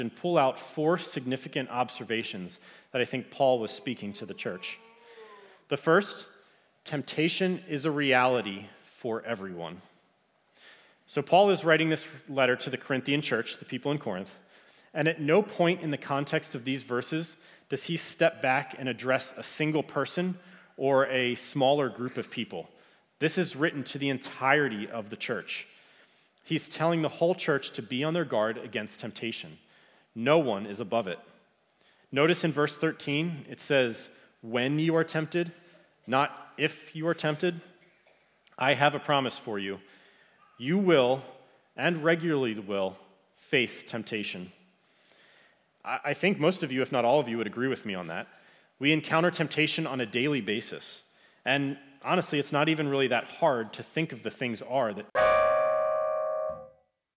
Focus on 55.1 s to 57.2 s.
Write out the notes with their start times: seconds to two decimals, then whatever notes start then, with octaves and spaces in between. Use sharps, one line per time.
55.15 C5 C#5 D#5 F#5 G5 D6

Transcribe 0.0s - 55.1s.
and pull out four significant observations that I think Paul was speaking to the church. The first, temptation is a reality for everyone. So, Paul is writing this letter to the Corinthian church, the people in Corinth, and at no point in the context of these verses does he step back and address a single person or a smaller group of people. This is written to the entirety of the church. He's telling the whole church to be on their guard against temptation. No one is above it. Notice in verse 13, it says, When you are tempted, not if you are tempted. I have a promise for you you will, and regularly will, face temptation. I think most of you, if not all of you, would agree with me on that. We encounter temptation on a daily basis. And honestly, it's not even really that hard to think of the things are that